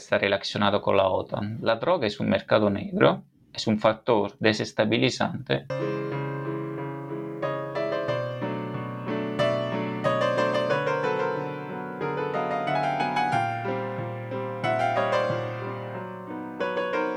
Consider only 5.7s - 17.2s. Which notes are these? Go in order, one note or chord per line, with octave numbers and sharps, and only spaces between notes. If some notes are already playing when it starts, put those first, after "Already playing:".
Already playing: C#3 C5 D5
E3 G#3
C#3
E3 G#3
C#3
E3 G#3
C#3 C#5 D#5
E3 G#3 D5 E5
C5 D5
B2 C5 D5
F#3 A3 D4
B2
F#3 A3 D4
B2 D5 E5
F#3 A3 D4
B2 C#5 D#5
C5 D5
F#3 A3 D4 C5 D5
C5 D5
D3 B4 C#5
A#4 C5
F#3 B3 A4 B4
A#4 C5
D3
F#3 B3
D3 G#4 A#4
A4 B4
F#3 B3 D#5 F5
D#5 F5
D3 E5 F#5
G#5
F5 G5
F#3 B3 F#5 G#5
F#5 G#5
A#2 F5 G5
G3 C4
A#2
G3 C4
A#2 E5 F#5
F5 G5
G3 C4 C#5 D#5
C5 D5
A#2
G3
C4
F#3
B3 D#4
F#3 B4 C#5
B4 C#5
B3 D#4 A#4 C5